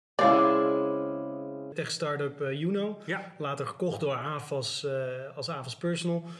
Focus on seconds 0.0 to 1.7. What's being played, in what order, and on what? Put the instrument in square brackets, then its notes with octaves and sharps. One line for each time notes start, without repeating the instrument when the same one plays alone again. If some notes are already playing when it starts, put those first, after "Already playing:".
[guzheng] C#3 C4 [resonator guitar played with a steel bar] G#3 E4 [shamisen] D5 F5 [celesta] D6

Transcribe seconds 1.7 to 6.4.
tech-startup uh, Uno. Ja. Later gekocht door Avas uh, als Avas Personal.